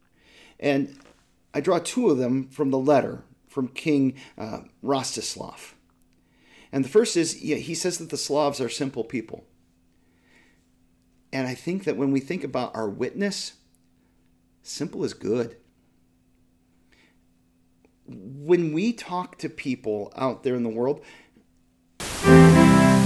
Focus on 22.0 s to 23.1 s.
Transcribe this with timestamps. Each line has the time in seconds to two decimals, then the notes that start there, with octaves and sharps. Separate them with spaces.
22.23 E2 E3 A3 C4 G4
22.54 C3 G3 C4 E4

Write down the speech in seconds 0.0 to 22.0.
And I draw two of them from the letter from King uh, Rostislav. And the first is he says that the Slavs are simple people. And I think that when we think about our witness, simple is good. When we talk to people out there in the world,